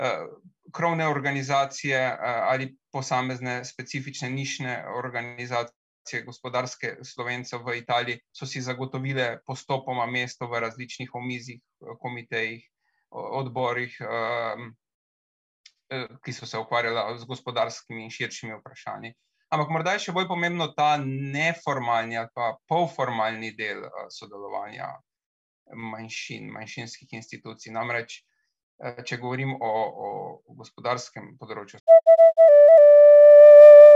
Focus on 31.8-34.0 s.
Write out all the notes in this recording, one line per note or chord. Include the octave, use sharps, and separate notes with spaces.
E5
E5
E5
E5
D5
E5
D5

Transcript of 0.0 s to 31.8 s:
krovne organizacije ali posamezne specifične nišne organizacije gospodarske slovence v Italiji so si zagotovile postopoma mesto v različnih omizjih, komitejih, odborih, eh, ki so se ukvarjali z gospodarskimi in širšimi vprašanji. Ampak morda je še bolj pomembno ta neformalni ali pa polformalni del eh, sodelovanja manjšin, manjšinskih institucij. Namreč, eh, če govorim o, o gospodarskem področju,